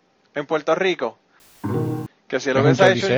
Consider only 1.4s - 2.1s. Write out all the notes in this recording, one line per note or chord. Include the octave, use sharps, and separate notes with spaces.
G#2
B2
D#3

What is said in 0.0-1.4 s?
en Puerto Rico